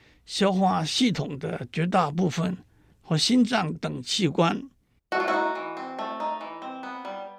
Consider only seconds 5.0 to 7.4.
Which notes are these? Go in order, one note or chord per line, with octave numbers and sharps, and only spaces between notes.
A3 F#4
F4
E4 F#4
D#4
E3
C4
A3
D#4
E3
C4
B3
G3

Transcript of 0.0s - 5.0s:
消化系统的绝大部分和心脏等器官